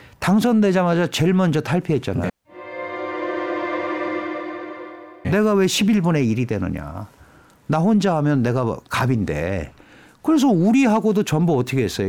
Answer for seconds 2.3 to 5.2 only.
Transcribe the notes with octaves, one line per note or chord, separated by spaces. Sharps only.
D#4 F4 F#4 B4 C5 D5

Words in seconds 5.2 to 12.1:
네. 내가 왜 11분의 1이 되느냐. 나 혼자 하면 내가 뭐 갑인데. 그래서 우리하고도 전부 어떻게 했어요?